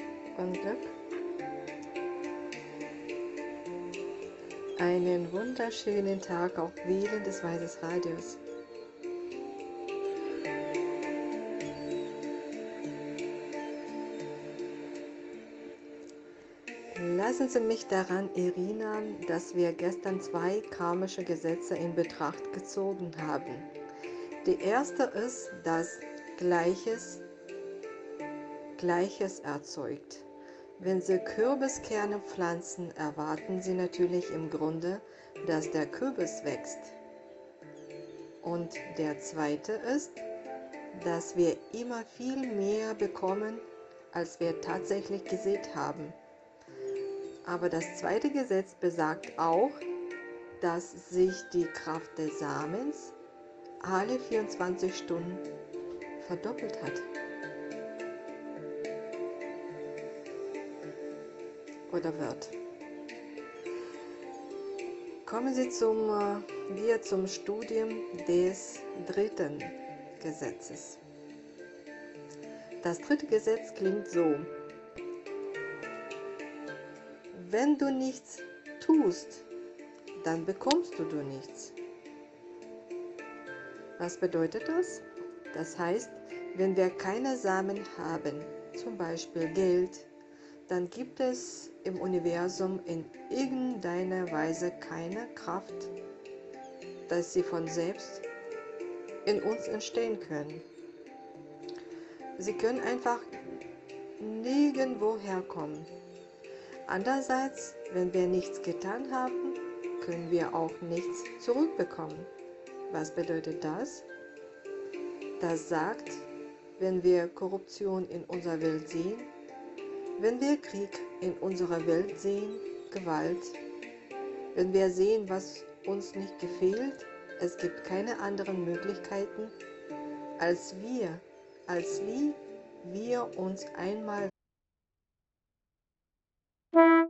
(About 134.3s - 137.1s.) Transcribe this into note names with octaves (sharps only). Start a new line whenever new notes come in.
E4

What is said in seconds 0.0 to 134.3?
und Glück. Einen wunderschönen Tag auf Wählen des Weises Radios. Lassen Sie mich daran erinnern, dass wir gestern zwei karmische Gesetze in Betracht gezogen haben. Die erste ist, dass Gleiches Gleiches erzeugt. Wenn Sie Kürbiskerne pflanzen, erwarten Sie natürlich im Grunde, dass der Kürbis wächst. Und der zweite ist, dass wir immer viel mehr bekommen, als wir tatsächlich gesät haben. Aber das zweite Gesetz besagt auch, dass sich die Kraft des Samens alle 24 Stunden verdoppelt hat. Oder wird. Kommen Sie zum, äh, wir zum Studium des dritten Gesetzes. Das dritte Gesetz klingt so. Wenn du nichts tust, dann bekommst du, du nichts. Was bedeutet das? Das heißt, wenn wir keine Samen haben, zum Beispiel Geld, dann gibt es im Universum in irgendeiner Weise keine Kraft, dass sie von selbst in uns entstehen können. Sie können einfach nirgendwo herkommen. Andererseits, wenn wir nichts getan haben, können wir auch nichts zurückbekommen. Was bedeutet das? Das sagt, wenn wir Korruption in unserer Welt sehen, wenn wir Krieg in unserer Welt sehen, Gewalt, wenn wir sehen, was uns nicht gefällt, es gibt keine anderen Möglichkeiten, als wir, als wie wir uns einmal